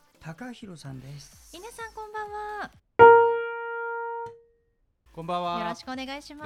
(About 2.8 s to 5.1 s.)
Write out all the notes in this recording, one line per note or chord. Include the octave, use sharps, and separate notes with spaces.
A#4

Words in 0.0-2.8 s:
高弘さんです。稲さんこんばんは。